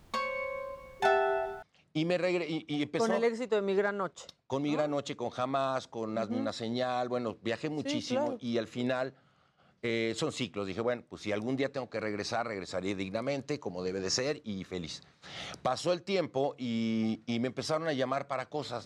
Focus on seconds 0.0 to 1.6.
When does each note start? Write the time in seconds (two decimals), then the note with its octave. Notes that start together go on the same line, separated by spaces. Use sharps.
0.14 C5 C#5 C#6
1.02 G4 E5 F#5 G5 A5 F#6